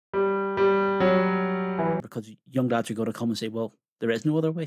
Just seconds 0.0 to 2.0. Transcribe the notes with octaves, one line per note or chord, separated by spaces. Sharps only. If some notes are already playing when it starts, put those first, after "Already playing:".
G3
G3
F#3
E3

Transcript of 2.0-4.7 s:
Because young lads are going to come and say, "Well, there is no other way,